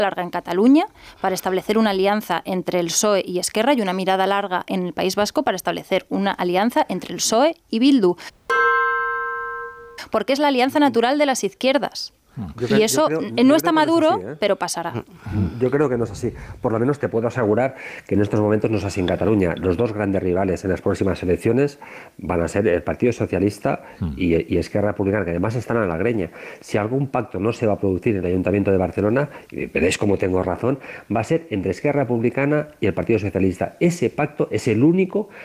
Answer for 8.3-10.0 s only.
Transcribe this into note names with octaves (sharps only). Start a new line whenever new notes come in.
A#4 C6 E6 G6